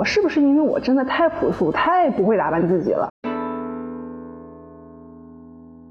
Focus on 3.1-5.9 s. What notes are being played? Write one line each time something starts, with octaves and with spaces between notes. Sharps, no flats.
E2 D4 A4 B5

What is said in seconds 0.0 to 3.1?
是不是因为我真的太朴素、太不会打扮自己了？